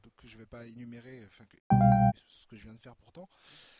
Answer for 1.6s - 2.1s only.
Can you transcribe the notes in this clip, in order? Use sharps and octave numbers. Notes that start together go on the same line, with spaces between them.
C2 B2 G3 G5
F5
G5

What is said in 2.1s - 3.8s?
ce que je viens de faire pourtant.